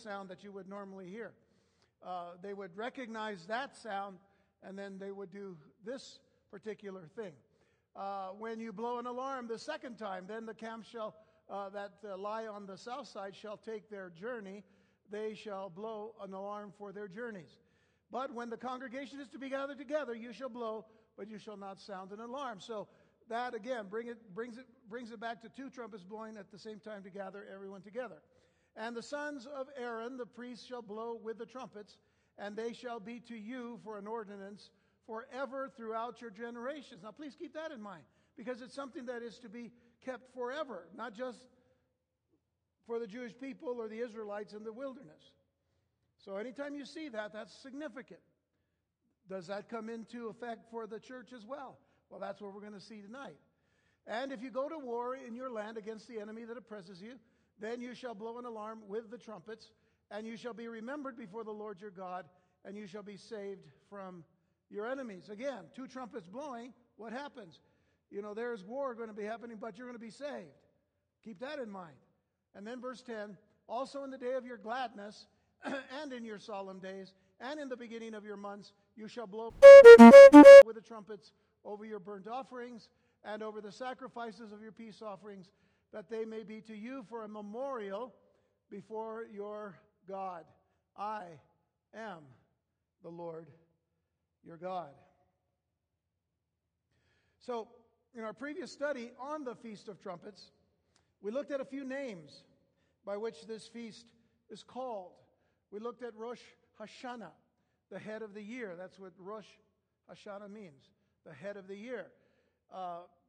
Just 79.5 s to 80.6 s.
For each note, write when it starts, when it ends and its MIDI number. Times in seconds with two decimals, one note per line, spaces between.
79.63 79.80 73
79.84 79.94 70
79.99 80.11 58
80.12 80.26 73
80.33 80.43 62
80.44 80.59 73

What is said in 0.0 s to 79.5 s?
sound that you would normally hear. Uh, they would recognize that sound, and then they would do this particular thing. Uh, when you blow an alarm the second time, then the camp shall uh, that uh, lie on the south side shall take their journey. They shall blow an alarm for their journeys. But when the congregation is to be gathered together, you shall blow but you shall not sound an alarm. So that again bring it, brings, it, brings it back to two trumpets blowing at the same time to gather everyone together. And the sons of Aaron, the priests, shall blow with the trumpets, and they shall be to you for an ordinance forever throughout your generations. Now, please keep that in mind, because it's something that is to be kept forever, not just for the Jewish people or the Israelites in the wilderness. So, anytime you see that, that's significant. Does that come into effect for the church as well? Well, that's what we're going to see tonight. And if you go to war in your land against the enemy that oppresses you, then you shall blow an alarm with the trumpets, and you shall be remembered before the Lord your God, and you shall be saved from your enemies. Again, two trumpets blowing, what happens? You know, there's war going to be happening, but you're going to be saved. Keep that in mind. And then verse 10 also in the day of your gladness and in your solemn days and in the beginning of your months, you shall blow